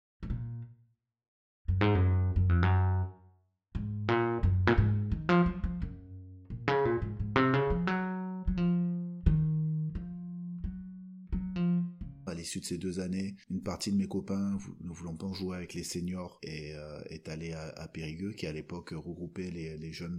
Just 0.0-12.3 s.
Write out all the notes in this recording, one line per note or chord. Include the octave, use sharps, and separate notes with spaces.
G#2
A#2
F#2
G#2
F#2
F#2
F2
F#2
G#2
A#2
F#2
A#2
G#2
D#3
F3
F#3
F3
F#2
A#2
C#3
A#2
G#2
G#2
C3
C#3
F3
F#3
F#3
F3
D#3
F3
F#3
F#3
F3
C#3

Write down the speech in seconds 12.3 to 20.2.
À l'issue de ces deux années, une partie de mes copains ne voulant pas jouer avec les seniors et euh, est allé à, Périgueux, qui à l'époque regroupait les, jeunes